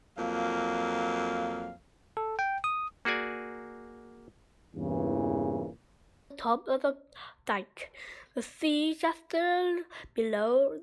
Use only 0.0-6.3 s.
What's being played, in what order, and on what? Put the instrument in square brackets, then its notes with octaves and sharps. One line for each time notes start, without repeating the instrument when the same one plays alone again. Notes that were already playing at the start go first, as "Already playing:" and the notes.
[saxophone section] F2 F#3 A#3 F5
[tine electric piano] A4
G5
D#6
[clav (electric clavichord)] A#3 F#4 G#4 D5 G#5
[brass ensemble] E2 G2 A#2 C#3 E3